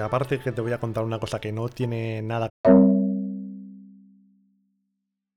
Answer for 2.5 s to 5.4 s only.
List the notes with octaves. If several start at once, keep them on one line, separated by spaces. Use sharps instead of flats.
G3 C4 A#4 C#5 E5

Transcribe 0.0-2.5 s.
aparte que te voy a contar una cosa que no tiene nada